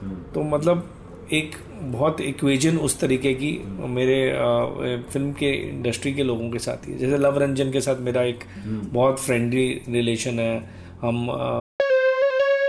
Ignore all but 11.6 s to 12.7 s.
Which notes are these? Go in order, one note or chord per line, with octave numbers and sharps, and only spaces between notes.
C#5
C5
C#5
C5
C#5